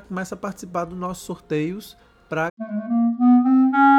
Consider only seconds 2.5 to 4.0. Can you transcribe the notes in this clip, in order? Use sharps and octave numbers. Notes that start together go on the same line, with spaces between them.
A3
G#3
A3
A#3
B3
C4
C#4